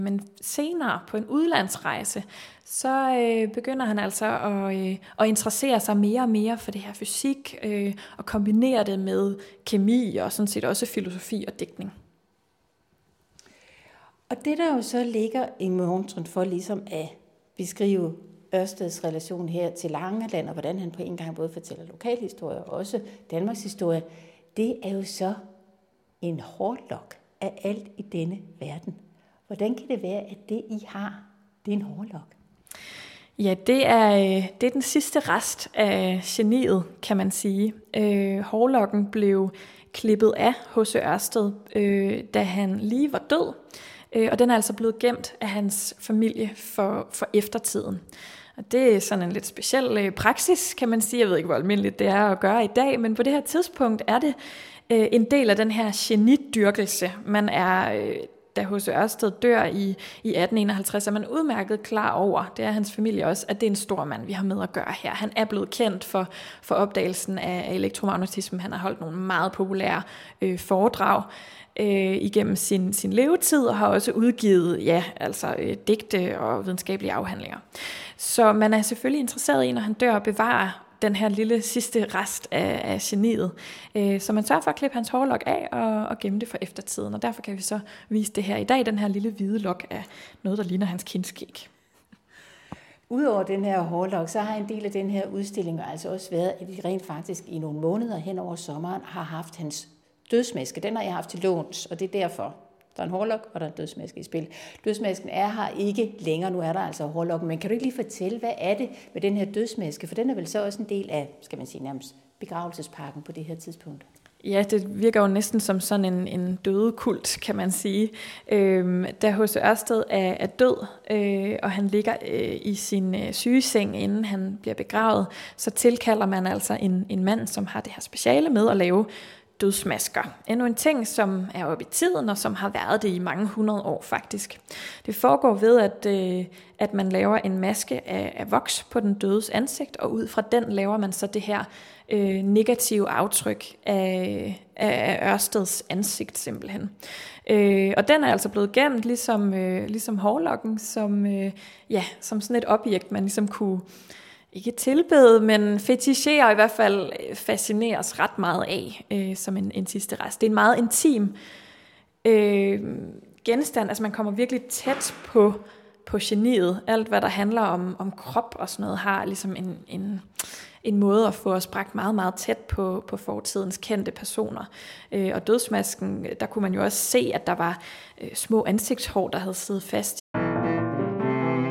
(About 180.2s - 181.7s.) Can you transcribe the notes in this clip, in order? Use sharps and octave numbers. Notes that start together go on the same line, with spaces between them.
B1 E3
A#2
E3
A#2
C#3
G3
C3 A3
E3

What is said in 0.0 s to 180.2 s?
men senere på en udlandsrejse, så øh, begynder han altså at, øh, at interessere sig mere og mere for det her fysik, øh, og kombinere det med kemi og sådan set også filosofi og digtning. Og det der jo så ligger i Montren for ligesom at beskrive Ørsteds relation her til Langeland, og hvordan han på en gang både fortæller lokalhistorie og også Danmarks historie, det er jo så en hårdlok af alt i denne verden. Hvordan kan det være, at det I har, det er en hårlok? Ja, det er, øh, det er den sidste rest af geniet, kan man sige. Øh, hårlokken blev klippet af hos Ørsted, øh, da han lige var død, øh, og den er altså blevet gemt af hans familie for, for eftertiden. Og det er sådan en lidt speciel øh, praksis, kan man sige. Jeg ved ikke, hvor almindeligt det er at gøre i dag, men på det her tidspunkt er det øh, en del af den her genidyrkelse. Man er øh, da H.C. Ørsted dør i, i 1851, er man udmærket klar over, det er hans familie også, at det er en stor mand, vi har med at gøre her. Han er blevet kendt for, for opdagelsen af elektromagnetisme. Han har holdt nogle meget populære øh, foredrag øh, igennem sin, sin levetid, og har også udgivet ja, altså, øh, digte og videnskabelige afhandlinger. Så man er selvfølgelig interesseret i, når han dør, at bevare den her lille sidste rest af, af geniet. Øh, så man sørger for at klippe hans hårlok af og, og gemme det for eftertiden. Og derfor kan vi så vise det her i dag, den her lille hvide lok af noget, der ligner hans kindskæg. Udover den her hårlok, så har en del af den her udstilling altså også været, at vi rent faktisk i nogle måneder hen over sommeren har haft hans dødsmaske. Den har jeg haft til låns, og det er derfor. Der er en hårlok, og der er en dødsmaske i spil. Dødsmasken er her ikke længere, nu er der altså hårlokken. Men kan du ikke lige fortælle, hvad er det med den her dødsmaske? For den er vel så også en del af, skal man sige nærmest, begravelsesparken på det her tidspunkt. Ja, det virker jo næsten som sådan en, en døde kult, kan man sige. Øhm, da H.C. Ørsted er, er død, øh, og han ligger øh, i sin øh, sygeseng, inden han bliver begravet, så tilkalder man altså en, en mand, som har det her speciale med at lave dødsmasker. Endnu en ting, som er oppe i tiden, og som har været det i mange hundrede år faktisk. Det foregår ved, at, øh, at man laver en maske af, af voks på den dødes ansigt, og ud fra den laver man så det her øh, negative aftryk af, af Ørsteds ansigt simpelthen. Øh, og den er altså blevet gemt, ligesom, øh, ligesom hårlokken, som, øh, ja, som sådan et objekt, man ligesom kunne ikke tilbede, men fetishere i hvert fald øh, fascineres ret meget af øh, som en, en sidste rest. Det er en meget intim øh, genstand, altså man kommer virkelig tæt på, på geniet. Alt hvad der handler om, om krop og sådan noget har ligesom en, en, en måde at få os bragt meget, meget tæt på, på fortidens kendte personer. Øh, og dødsmasken, der kunne man jo også se, at der var øh, små ansigtshår, der havde siddet fast